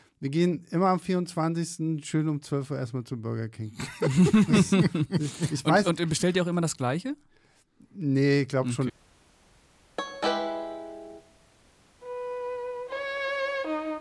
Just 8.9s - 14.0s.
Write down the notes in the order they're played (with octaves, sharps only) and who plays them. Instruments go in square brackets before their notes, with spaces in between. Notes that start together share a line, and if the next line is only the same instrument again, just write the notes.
[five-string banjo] C#5
G#3 E4 G4 B4
[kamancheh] B4
C#5
D#4